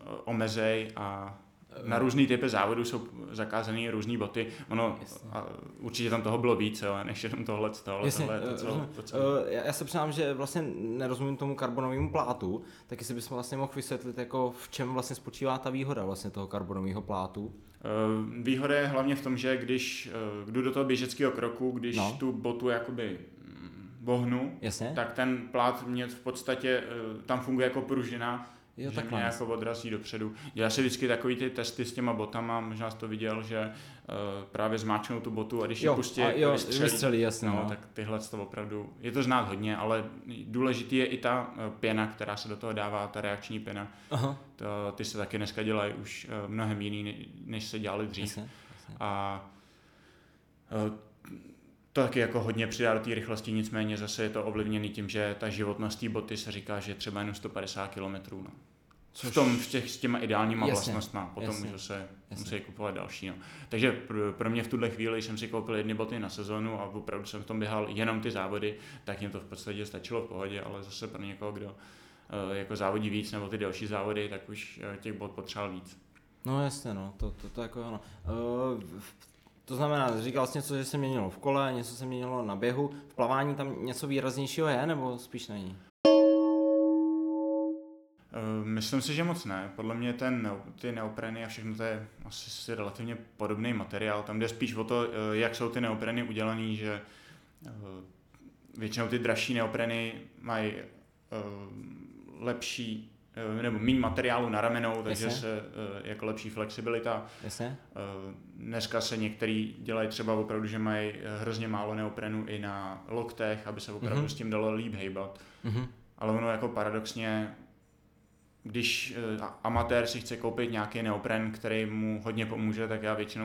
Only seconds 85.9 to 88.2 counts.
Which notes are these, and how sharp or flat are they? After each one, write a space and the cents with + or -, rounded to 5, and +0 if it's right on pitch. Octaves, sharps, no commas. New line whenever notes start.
D#4 +40 C#5 -10 A5 +0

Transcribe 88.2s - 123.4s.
Eh, Myslím si, že moc ne. Podle mě ten, ty neopreny a všechno to je asi si relativně podobný materiál. Tam jde spíš o to, eh, jak jsou ty neopreny udělané, že eh, většinou ty dražší neopreny mají lepší nebo méně materiálu na ramenou, takže Jasně. se eh, jako lepší flexibilita. Jasně? Eh, Dneska se některý dělají třeba opravdu, že mají eh, hrozně málo neoprenu i na loktech, aby se opravdu Mhm. s tím dalo líp hejbat. Mhm. Ale ono jako paradoxně, když eh, amatér si chce koupit nějaký neopren, který mu hodně pomůže, tak já většinou